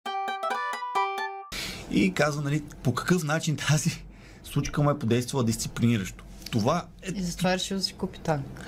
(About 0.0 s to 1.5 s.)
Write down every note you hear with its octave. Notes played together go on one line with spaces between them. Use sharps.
G4 G5
G5
E5
B4 D5 G5
B5
G4 B5
A5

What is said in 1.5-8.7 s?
И казва, нали, по какъв начин тази случка му е подействала дисциплиниращо. Това е И затова решил да си купи танк.